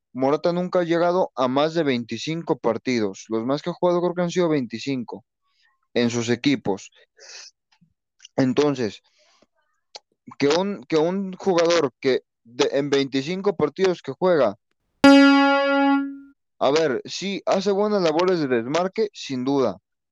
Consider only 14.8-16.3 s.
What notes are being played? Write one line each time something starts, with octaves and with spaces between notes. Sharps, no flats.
C#4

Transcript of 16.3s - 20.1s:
a ver, sí, hace buenas labores de desmarque, sin duda.